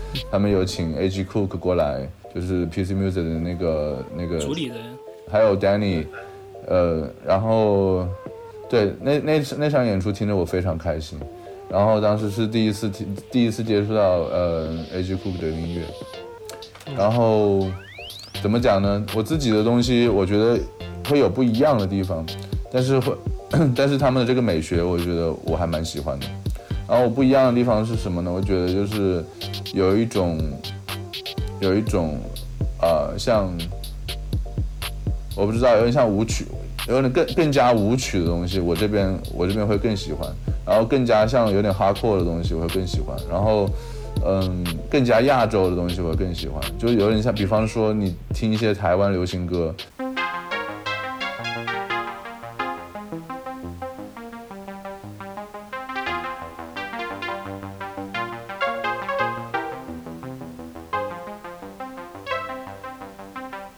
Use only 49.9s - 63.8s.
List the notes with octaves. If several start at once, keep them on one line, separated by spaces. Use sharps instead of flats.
C4
F3 G#4 C5
F3
G#2 A#4 C#5
G#2
G#2 C5 E5
C4
G3 C#5 F5
A#2
F5 G#5
A#2
G4 A#4
G3
A#2 F4 G#4
G3
A#3
A#2
C4 F4 G#4
F2
G#3
E3
C4
C4
F2
C4
G#2
A#3
A#3
G3
G3
G3
G#2
G3
G#3
G#3
C4
C4
G4
E2 F4 G#4
C4
E2
E2
G2 G4
A#3
F4
G2
F4
G3
G2
G2
G3
G2
A#2 F4
A#2
G3
C#5 F5
A#2
A#2 G#4 C5
G3
C#5
A#2 G#4 C5
A#2
E3 G4 A#4
C3
E2
E2
C3
E2
E2
E2
G2 G#4 C5
F3
G#3
F3
G2
C4
F3
G2
C#5
G2 C5 E5
C4
G2
C4
G2
G2
C4
G3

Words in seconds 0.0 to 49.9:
他们有请 A.G. Cook 过来，就是 PC Music 的那个那个主理人 还有 Danny，呃，然后对那那那场演出听得我非常开心，然后当时是第一次听第一次接触到呃 A.G. Cook 的音乐，然后怎么讲呢？我自己的东西我觉得会有不一样的地方，但是会但是他们的这个美学，我觉得我还蛮喜欢的。然后我不一样的地方是什么呢？我觉得就是有一种有一种呃像。我不知道，有点像舞曲，有点更更加舞曲的东西，我这边我这边会更喜欢，然后更加像有点 hardcore 的东西，我会更喜欢，然后 嗯，更加亚洲的东西我会更喜欢，就有点像，比方说你听一些台湾流行歌，